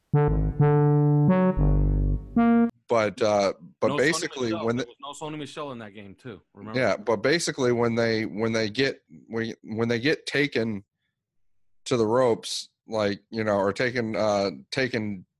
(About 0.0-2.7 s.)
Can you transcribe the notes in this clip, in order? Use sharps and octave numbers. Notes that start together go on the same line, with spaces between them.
D3
G#1
D3
F#3
G1
A#3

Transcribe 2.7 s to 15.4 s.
but uh but No basically when the, no Sony Michel in that game too. Remember? yeah but basically when they when they get when when they get taken to the ropes like you know or taken uh taken